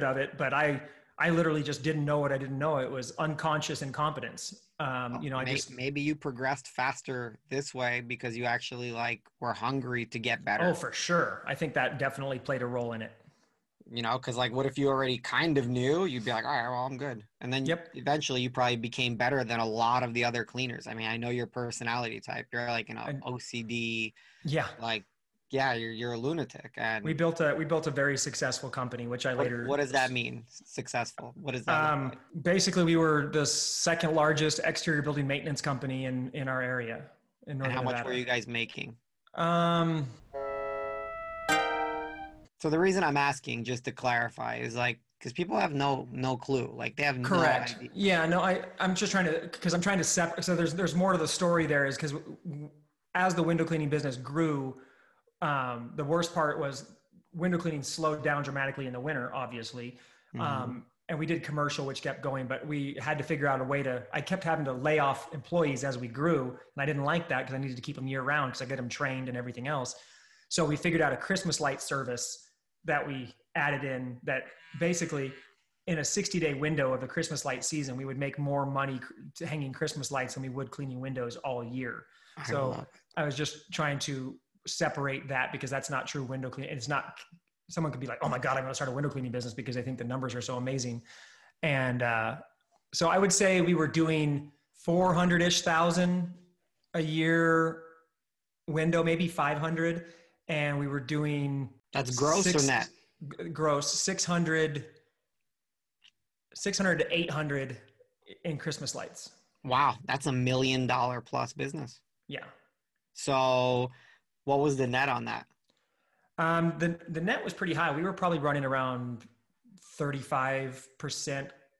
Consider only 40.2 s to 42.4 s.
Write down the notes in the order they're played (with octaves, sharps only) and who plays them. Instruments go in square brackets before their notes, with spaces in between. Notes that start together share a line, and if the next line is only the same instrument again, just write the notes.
[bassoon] C#3 [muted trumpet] E5
[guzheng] D#4 F5 [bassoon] A#4 [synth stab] G5